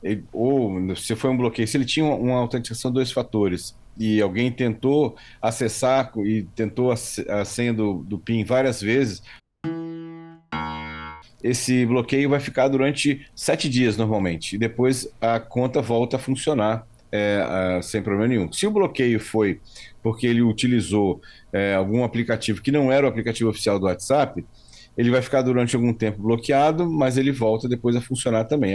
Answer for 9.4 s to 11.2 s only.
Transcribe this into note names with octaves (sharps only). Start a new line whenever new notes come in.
E3
D#2